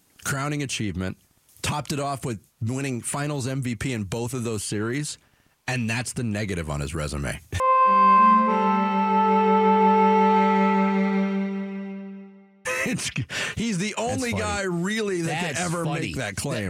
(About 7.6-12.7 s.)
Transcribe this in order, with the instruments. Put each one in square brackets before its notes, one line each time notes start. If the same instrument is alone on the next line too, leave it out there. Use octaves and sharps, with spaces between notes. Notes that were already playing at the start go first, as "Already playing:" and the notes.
Already playing: [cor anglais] C5
[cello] G3
A3
[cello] G3 [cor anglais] A4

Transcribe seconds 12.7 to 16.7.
it's, he's the only guy really that That's can ever funny. make that claim.